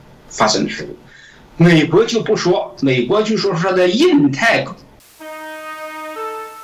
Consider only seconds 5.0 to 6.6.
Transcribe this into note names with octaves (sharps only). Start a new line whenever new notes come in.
D#4
A4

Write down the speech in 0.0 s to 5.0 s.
发生的事故，美国就不说，美国就说说在印太